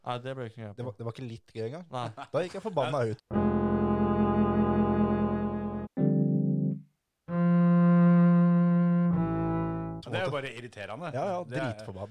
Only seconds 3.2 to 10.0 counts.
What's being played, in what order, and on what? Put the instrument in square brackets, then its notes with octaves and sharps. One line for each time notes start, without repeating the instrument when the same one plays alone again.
[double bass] F1 G#3
[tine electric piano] D3 F3 G3 C4
[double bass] F3
A1 E3